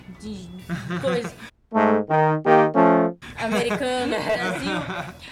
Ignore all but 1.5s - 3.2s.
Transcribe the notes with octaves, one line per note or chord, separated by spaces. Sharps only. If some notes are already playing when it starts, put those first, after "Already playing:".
G#2 A3
D#3
D#3 A#3 G4
F3 A3 C#4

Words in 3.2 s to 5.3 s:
americana, Brasil,